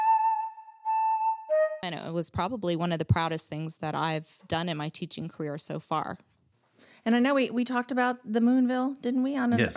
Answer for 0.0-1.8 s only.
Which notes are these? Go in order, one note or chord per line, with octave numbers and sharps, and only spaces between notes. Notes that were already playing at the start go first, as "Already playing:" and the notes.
Already playing: A5
A5
D#5